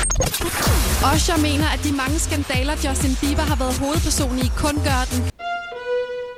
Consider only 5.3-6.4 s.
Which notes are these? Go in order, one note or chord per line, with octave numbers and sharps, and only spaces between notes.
F5
B4